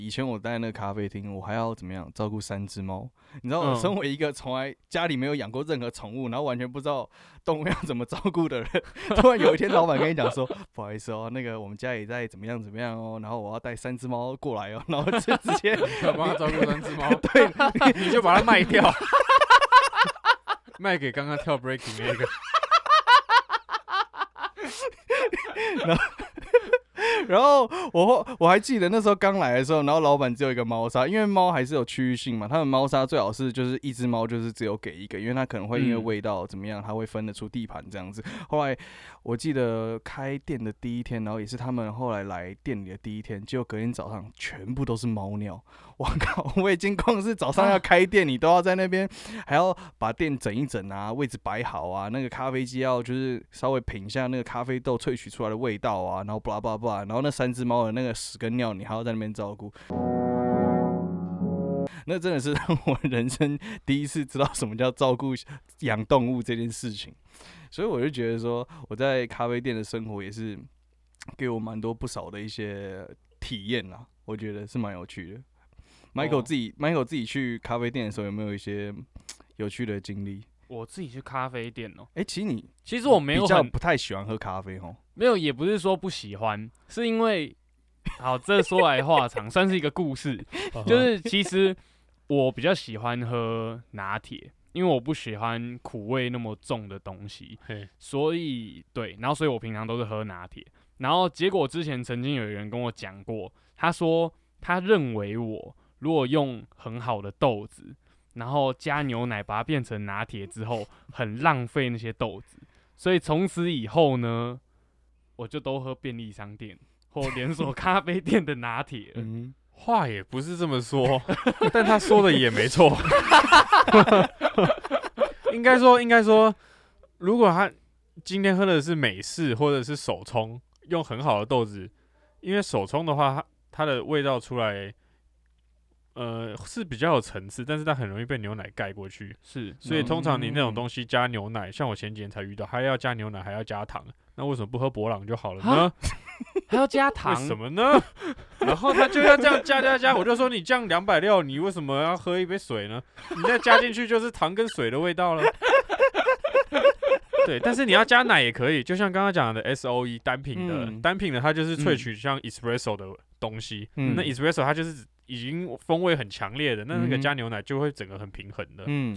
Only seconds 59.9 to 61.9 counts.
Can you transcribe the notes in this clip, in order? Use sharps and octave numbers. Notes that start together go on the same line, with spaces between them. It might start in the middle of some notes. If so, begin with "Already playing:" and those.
Already playing: F#2 B2 F3 G#3
F#2 F3 G#3
F#2 C#3 F3 G#3